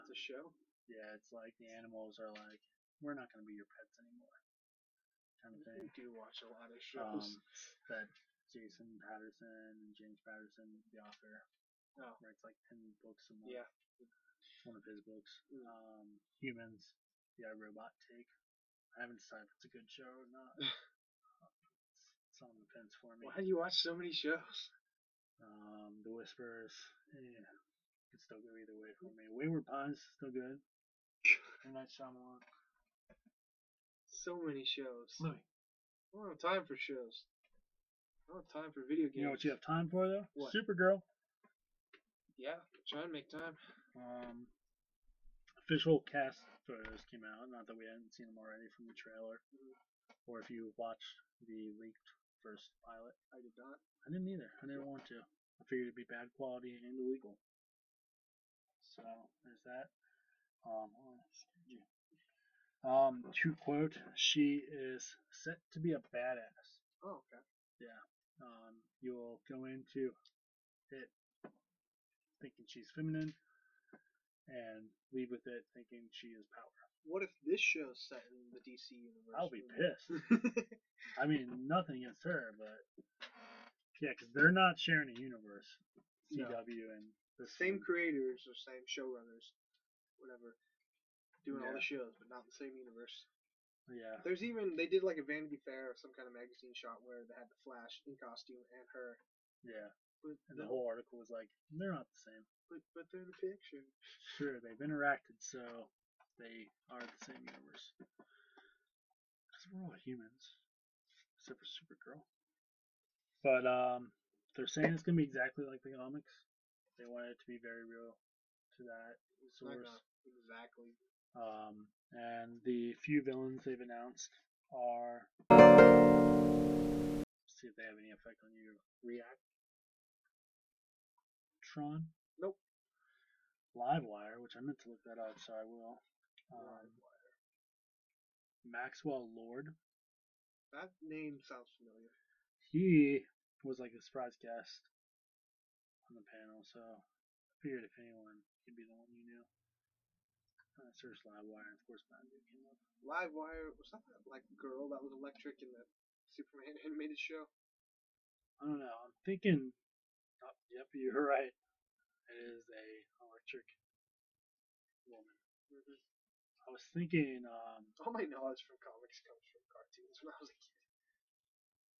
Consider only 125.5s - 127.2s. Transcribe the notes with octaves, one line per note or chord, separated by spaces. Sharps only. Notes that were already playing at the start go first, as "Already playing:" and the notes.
Already playing: D3 F#3 A#3
C5 D5
A#4 C5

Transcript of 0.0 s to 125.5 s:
It's a show. Yeah, it's like the animals are like, we're not gonna be your pets anymore. Kind of I thing. do watch a lot of Um, shows. that Jason Patterson and James Patterson, the author, Oh. writes like ten books a month. yeah. One of his books. Mm. Um, Humans, the iRobot take. I haven't decided if it's a good show or not. it's, it's on the fence for me. Why do you watch so many shows? Um, The Whispers, yeah, could still go either way for me. Wayward Pines, still good. M. Night Shyamalan. So many shows. Louis. I don't have time for shows. I don't have time for video games. You know what you have time for though? What? Supergirl. Yeah, try and make time. Um, official cast photos came out. Not that we hadn't seen them already from the trailer, or if you watched the leaked first pilot. I did not. I didn't either. I didn't want to. I figured it'd be bad quality and illegal. So there's that. Um, hold on, excuse you. Um, to quote, she is set to be a badass. Oh, okay. Yeah. Um, you'll go into it thinking she's feminine, and leave with it thinking she is power. What if this show's set in the DC universe? I'll be pissed. I mean, nothing against her, but yeah, because they're not sharing a universe. No. CW and the same creators or same showrunners, whatever, doing all the shows, but not in the same universe. Yeah, There's even they did like a Vanity Fair or some kind of magazine shot where they had the Flash in costume and her, yeah. but And the whole article was like, they're not the same. but, but they're in the picture. Sure, they've interacted, so they are the same universe. Because we're all humans, except for Supergirl. But um, they're saying it's gonna be exactly like the comics. They want it to be very real to that It's not source. exactly. Um, and the few villains they've announced are